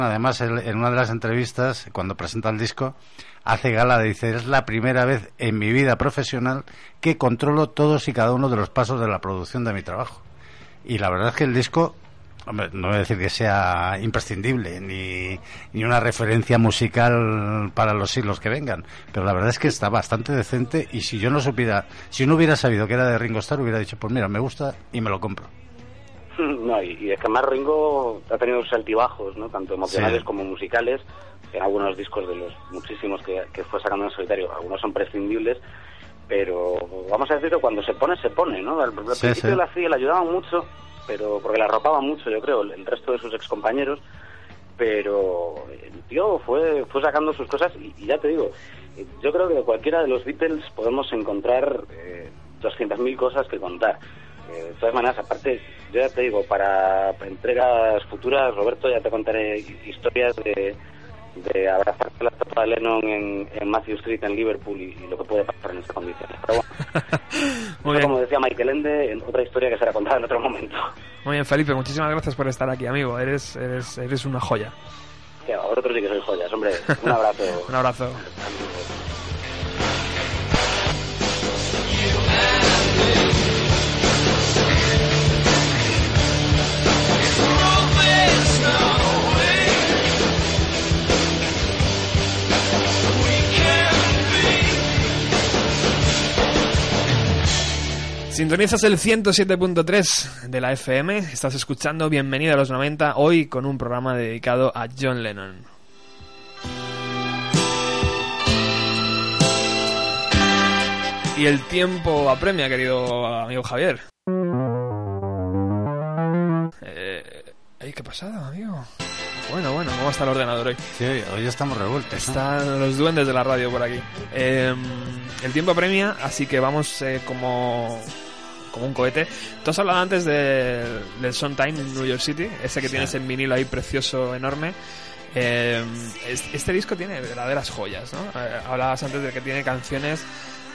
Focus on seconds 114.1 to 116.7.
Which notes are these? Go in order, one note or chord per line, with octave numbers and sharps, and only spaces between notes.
F#3
F3
B2
C3
A#2
B2
G#2
G2
G2
F#2
G2
G#2
D3
D#3
E3
F3
E3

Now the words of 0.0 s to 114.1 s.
Además, él, en una de las entrevistas, cuando presenta el disco, hace gala, dice, es la primera vez en mi vida profesional que controlo todos y cada uno de los pasos de la producción de mi trabajo. Y la verdad es que el disco, hombre, no voy a decir que sea imprescindible, ni, ni una referencia musical para los siglos que vengan, pero la verdad es que está bastante decente y si yo no supiera, si no hubiera sabido que era de Ringo Starr, hubiera dicho, pues mira, me gusta y me lo compro. No, y, y es que más Ringo ha tenido sus altibajos, ¿no? Tanto emocionales Sí. como musicales. En algunos discos de los muchísimos que, que fue sacando en solitario, algunos son prescindibles, pero vamos a decir que cuando se pone, se pone, ¿no? Al, al Sí, principio sí. la hacía, le ayudaban mucho, pero porque la arropaban mucho, yo creo, el, el resto de sus excompañeros, pero el tío fue, fue sacando sus cosas y, y ya te digo, yo creo que de cualquiera de los Beatles podemos encontrar eh, 200.000 cosas que contar. De todas maneras, aparte, yo ya te digo, para entregas futuras, Roberto, ya te contaré historias de, de abrazarte la estatua de Lennon en, en Matthew Street en Liverpool y, y lo que puede pasar en esas condiciones. Pero bueno, como decía Michael Ende, en otra historia que será contada en otro momento. Muy bien, Felipe, muchísimas gracias por estar aquí, amigo. Eres, eres, eres una joya. A vosotros sí que sois joyas, hombre. Un abrazo. Un abrazo. Sintonizas el 107.3 de la FM, estás escuchando Bienvenido a los 90, hoy con un programa dedicado a John Lennon. Y el tiempo apremia, querido amigo Javier.